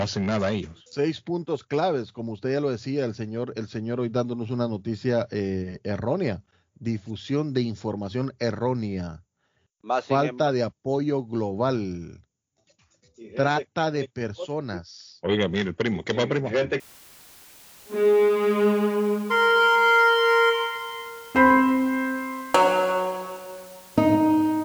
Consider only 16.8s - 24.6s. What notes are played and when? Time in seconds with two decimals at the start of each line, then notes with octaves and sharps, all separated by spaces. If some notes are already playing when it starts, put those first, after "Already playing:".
17.92 G#3
19.30 A#4 C6
21.35 C4 C5 B5
22.54 F#3
23.98 D#4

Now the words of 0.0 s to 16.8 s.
hacen nada ellos. seis puntos claves, como usted ya lo decía, el señor, el señor hoy dándonos una noticia eh, errónea. Difusión de información errónea. Más Falta de apoyo global. Trata de personas. Oiga, mire, primo, ¿qué pasa, primo? Gente